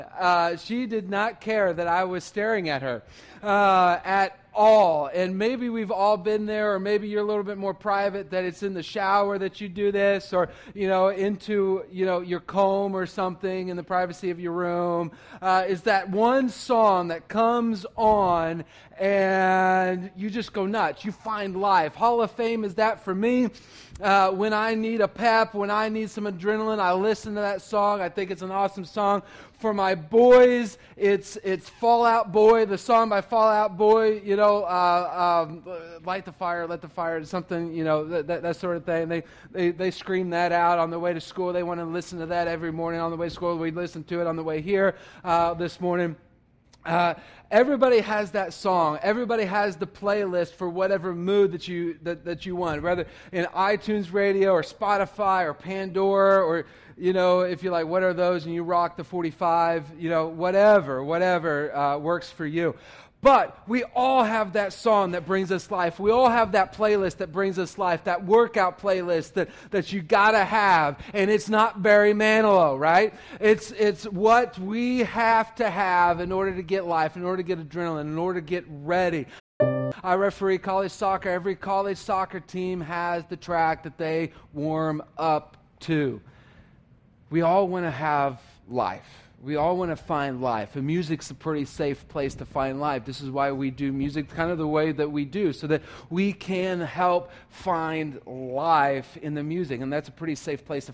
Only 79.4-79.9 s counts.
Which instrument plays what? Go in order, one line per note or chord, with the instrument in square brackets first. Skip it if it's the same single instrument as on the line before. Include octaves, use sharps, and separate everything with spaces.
[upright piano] C3 D5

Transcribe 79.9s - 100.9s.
I referee college soccer. Every college soccer team has the track that they warm up to. We all want to have life. We all want to find life, and music's a pretty safe place to find life. This is why we do music kind of the way that we do, so that we can help find life in the music, and that's a pretty safe place to